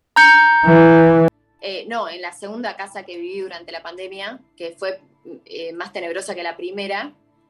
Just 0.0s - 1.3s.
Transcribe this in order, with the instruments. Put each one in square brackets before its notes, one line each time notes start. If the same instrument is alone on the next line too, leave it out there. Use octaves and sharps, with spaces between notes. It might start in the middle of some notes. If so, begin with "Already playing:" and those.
[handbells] A#5 G6 C#7
[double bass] E3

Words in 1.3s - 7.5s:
Eh, no, en la segunda casa que viví durante la pandemia, que fue eh, más tenebrosa que la primera,